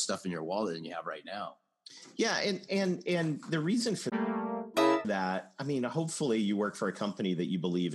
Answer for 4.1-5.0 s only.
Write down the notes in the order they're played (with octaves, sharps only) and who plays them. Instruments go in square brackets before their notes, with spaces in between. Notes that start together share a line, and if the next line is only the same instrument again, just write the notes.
[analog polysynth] G3 A3 A#3
[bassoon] C#3 [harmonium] E4 [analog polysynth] A#4 A5 E6 [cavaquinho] E5 D#6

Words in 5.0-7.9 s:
that, I mean, hopefully you work for a company that you believe